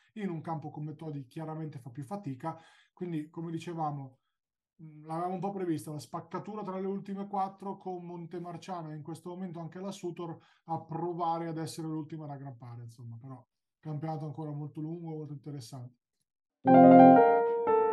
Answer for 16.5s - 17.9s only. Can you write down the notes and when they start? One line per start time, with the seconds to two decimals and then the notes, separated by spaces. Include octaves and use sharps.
16.66 C3 F3 C4 G5
16.74 F5
16.83 D#5
16.91 F5
16.99 G5
17.16 A#4
17.67 A4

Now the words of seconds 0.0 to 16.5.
in un campo come Todi chiaramente fa più fatica. Quindi, come dicevamo, l'avevamo un po' prevista la spaccatura tra le ultime quattro con Montemarciano e in questo momento anche la Sutor a provare ad essere l'ultima ad aggrappare insomma però campionato ancora molto lungo molto interessante